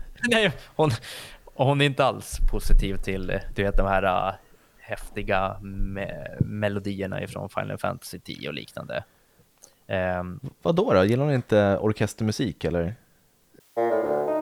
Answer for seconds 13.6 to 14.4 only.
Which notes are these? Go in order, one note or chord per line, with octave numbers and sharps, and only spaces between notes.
A#2
A2
D2
D#4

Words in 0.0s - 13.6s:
Nej, hon, hon är inte alls positiv till du vet, de här uh, häftiga me melodierna från Final Fantasy 10 och liknande. Um, Vad då, då? Gillar hon inte orkestermusik eller?